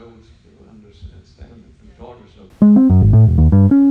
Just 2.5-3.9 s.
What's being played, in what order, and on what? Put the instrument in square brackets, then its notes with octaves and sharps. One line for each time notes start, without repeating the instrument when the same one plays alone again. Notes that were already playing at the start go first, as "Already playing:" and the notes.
[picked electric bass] G#3
C4
F#2
G#1
A2
E1
D#2
G2
C#4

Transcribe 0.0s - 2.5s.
I would understand that the daughters of